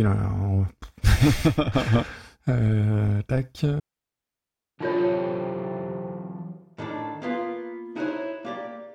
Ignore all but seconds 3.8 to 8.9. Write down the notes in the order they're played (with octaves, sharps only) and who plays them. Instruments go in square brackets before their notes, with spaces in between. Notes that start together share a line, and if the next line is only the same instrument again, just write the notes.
[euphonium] C3 [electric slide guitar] E3 F#3 A4 [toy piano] D#4 F4 C#5
[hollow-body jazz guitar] A2 D#3 D4 A4
A#3 B3 F4
D#4 E4 F#4 A#4 C5 C#5
A#3 G4 D5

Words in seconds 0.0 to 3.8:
hein, euh, tac,